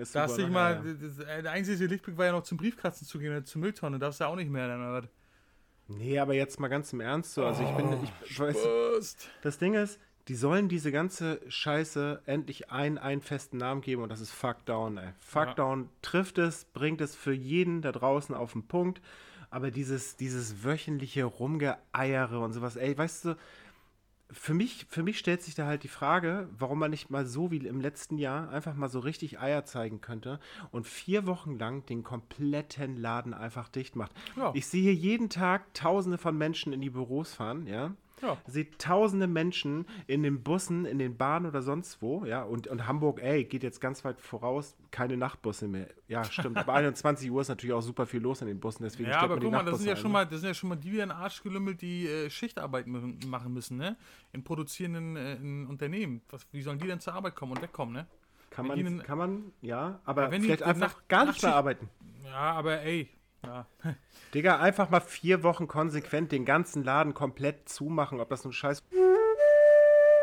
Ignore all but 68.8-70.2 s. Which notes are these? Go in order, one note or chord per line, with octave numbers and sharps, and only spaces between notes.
F#4
A4
D5